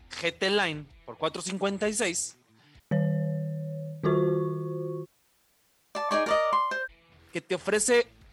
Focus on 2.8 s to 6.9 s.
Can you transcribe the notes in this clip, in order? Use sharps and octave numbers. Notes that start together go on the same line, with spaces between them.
D#3 C#5
D#3 F4 F#4 C5 C#6
D5 A5
D#4 G#4 D5 C#6
A#4 D5 D#5
C6
C5